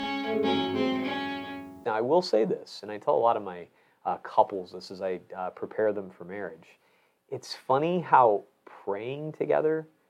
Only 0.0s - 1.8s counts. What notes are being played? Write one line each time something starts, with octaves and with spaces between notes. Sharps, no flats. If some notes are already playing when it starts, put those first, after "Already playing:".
Already playing: G#3 C#4
A3
G#3
F#3 C#4
E3
F#3
G#3 C4
C#4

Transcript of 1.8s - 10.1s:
Now, I will say this, and I tell a lot of my uh, couples this as I uh, prepare them for marriage. It's funny how praying together